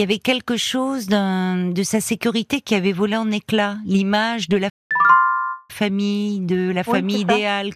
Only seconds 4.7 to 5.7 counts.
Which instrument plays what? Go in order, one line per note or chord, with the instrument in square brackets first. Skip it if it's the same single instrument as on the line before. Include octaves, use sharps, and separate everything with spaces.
[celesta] A6
B5
D6
F6
C6